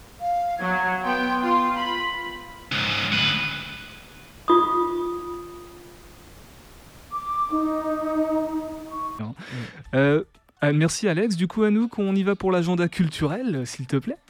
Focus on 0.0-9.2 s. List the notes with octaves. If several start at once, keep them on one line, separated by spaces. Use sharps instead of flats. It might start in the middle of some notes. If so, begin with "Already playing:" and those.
F5
F#3 G#6
B3 G5 C6
F4 C6
B5
C#2 G#2
D2 B4
F4 D#6
D6
D#4
C#6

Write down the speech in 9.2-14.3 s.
hein. Euh, euh, merci Alex. Du coup, à nous, qu'on y va pour l'agenda culturel, s'il te plaît.